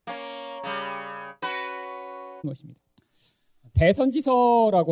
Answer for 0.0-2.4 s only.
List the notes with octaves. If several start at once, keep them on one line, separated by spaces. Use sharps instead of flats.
A#3 C#4
C#3 G3
C#4 F#4 B4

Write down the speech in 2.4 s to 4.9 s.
것입니다. 대선지서라고